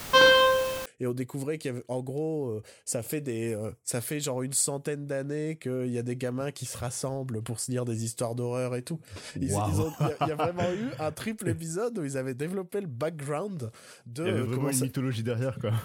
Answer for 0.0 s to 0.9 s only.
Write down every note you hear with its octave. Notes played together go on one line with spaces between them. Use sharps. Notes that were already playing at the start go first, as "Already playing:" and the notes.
C5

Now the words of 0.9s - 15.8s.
et on découvrait qu'il y avait, en gros, euh, ça fait des, euh, ça fait genre une centaine d'années qu'il y a des gamins qui se rassemblent pour se lire des histoires d'horreur et tout. Il y, a- il y a vraiment eu un triple épisode où ils avaient développé le background de Il y avait vraiment une ça- mythologie derrière, quoi.